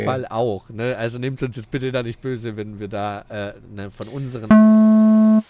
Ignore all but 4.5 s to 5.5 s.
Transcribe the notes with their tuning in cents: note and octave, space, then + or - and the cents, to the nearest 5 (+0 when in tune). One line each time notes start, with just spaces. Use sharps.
A3 -20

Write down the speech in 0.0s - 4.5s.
Fall auch. Ne? Also nehmt uns jetzt bitte da nicht böse, wenn wir da äh, ne, von unseren